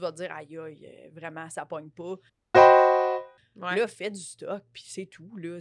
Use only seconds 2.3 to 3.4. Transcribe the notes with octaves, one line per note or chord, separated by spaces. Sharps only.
F#4 C5 D#5 G5 B5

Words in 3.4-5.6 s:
Ouais. Là, fais du stock, puis c'est tout, là.